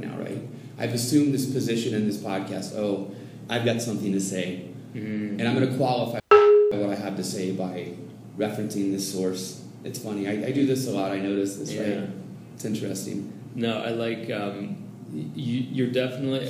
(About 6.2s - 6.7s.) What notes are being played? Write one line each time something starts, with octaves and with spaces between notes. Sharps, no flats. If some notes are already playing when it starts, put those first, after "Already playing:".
G#4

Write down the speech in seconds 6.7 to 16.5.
what I have to say by referencing this source. It's funny. I, I do this a lot. I notice this. Yeah. Right? It's interesting. No, I like um, you. You're definitely